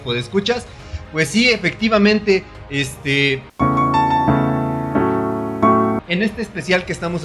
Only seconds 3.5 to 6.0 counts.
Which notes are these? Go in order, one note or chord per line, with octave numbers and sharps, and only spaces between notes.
E2 C#3 A3 C#4 C#6
C#6
A5
A5
E2 C#3 A3 C#4
A2 F#3 A3 C#4
A2 F#3 A3 C#4 C#6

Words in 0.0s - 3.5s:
podescuchas. Pues sí, efectivamente, este,